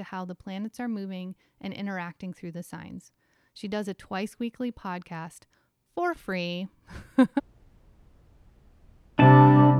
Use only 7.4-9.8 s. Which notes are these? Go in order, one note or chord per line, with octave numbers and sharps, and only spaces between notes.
C3 G3 D4 A5